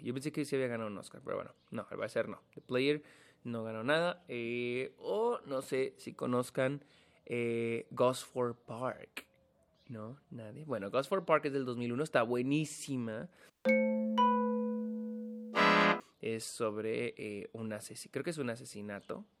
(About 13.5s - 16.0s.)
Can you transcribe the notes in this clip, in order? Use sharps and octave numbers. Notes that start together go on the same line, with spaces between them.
A3 C5 C#7
B4 B5
F3 G#3 B3 D4 E5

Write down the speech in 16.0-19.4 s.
Es sobre eh, un asesinato, creo que es un asesinato.